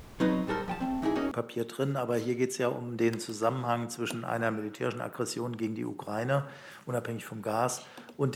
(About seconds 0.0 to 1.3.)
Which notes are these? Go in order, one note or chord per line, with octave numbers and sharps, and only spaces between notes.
F#3 C4 D#4 B4
A#2 G3 A4 A#4 C5
F3 G5 A5
A3 C4
E3 D#4 E4 G#4
A#3 C#4 D#4 F#4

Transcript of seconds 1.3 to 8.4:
Papier drin, aber hier geht es ja um den Zusammenhang zwischen einer militärischen Aggression gegen die Ukraine, unabhängig vom Gas, und